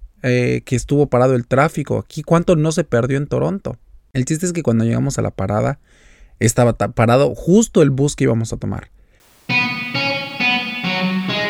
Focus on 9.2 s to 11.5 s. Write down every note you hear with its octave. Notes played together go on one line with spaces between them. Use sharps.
B3
C#4
B3
F#3
G#3